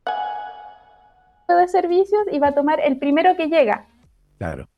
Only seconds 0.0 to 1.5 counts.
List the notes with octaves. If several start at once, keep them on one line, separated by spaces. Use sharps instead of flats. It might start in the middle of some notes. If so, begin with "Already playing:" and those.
F#5 G#5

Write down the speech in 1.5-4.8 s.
de servicios y va a tomar el primero que llega. Claro.